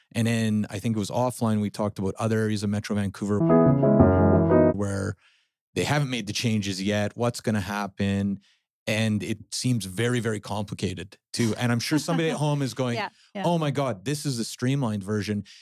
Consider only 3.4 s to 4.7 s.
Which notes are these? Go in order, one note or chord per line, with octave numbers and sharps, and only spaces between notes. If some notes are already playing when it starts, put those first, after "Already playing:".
Already playing: E3
B3 E4 G#4 B4
C#3
G#3 C#4 E4
F#2
E3 G#3
E3
B3 D#4 F#4 B4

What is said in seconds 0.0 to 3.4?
And then I think it was offline, we talked about other areas of Metro Vancouver